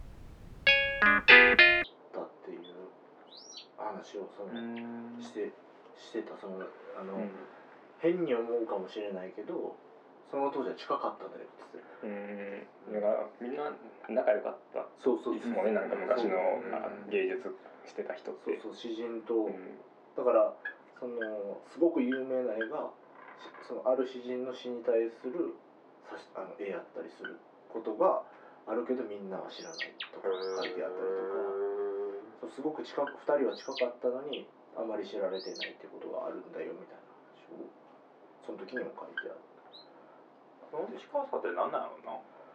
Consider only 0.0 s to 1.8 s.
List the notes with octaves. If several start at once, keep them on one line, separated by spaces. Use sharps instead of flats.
C#5 G#5
G#3 D4
B3 F4 G4 G#4 B4 A5
F4 D#5